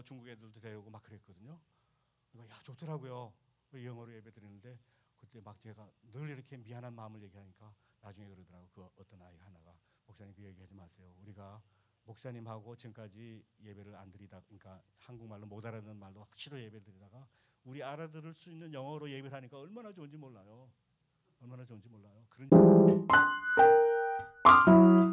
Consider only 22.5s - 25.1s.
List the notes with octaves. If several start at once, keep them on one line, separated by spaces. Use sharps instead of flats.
E3 F3 G3 G#3
C6 F#6
A#4 G5
C6 D6 D#6 F6
F#3 E4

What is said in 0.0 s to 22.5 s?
중국 애들도 데려오고 막 그랬거든요. 그러니까 야 좋더라고요. 영어로 예배 드리는데 그때 막 제가 늘 이렇게 미안한 마음을 얘기하니까 나중에 그러더라고 그 어떤 아이 하나가 목사님 그 얘기하지 마세요. 우리가 목사님하고 지금까지 예배를 안 드리다 그러니까 한국말로 못 알아듣는 말로 확실히 예배를 드리다가 우리 알아들을 수 있는 영어로 예배를 하니까 얼마나 좋은지 몰라요. 얼마나 좋은지 몰라요. 그런